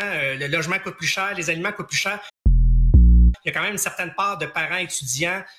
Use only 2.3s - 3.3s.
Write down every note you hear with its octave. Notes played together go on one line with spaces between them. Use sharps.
E1
A#1